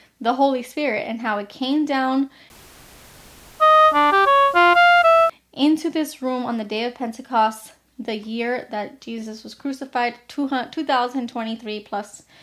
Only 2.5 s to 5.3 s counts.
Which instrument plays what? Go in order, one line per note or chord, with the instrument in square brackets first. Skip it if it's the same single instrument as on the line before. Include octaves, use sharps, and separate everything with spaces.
[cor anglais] D#5
D4
G4
C#5
F4
F5
E5